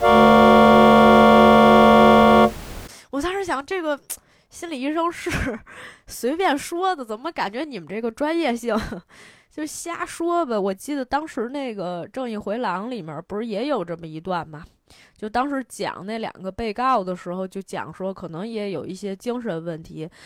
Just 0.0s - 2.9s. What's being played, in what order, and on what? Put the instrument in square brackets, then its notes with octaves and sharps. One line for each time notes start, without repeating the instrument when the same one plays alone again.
[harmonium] D2 F#4 A#4 D5 F5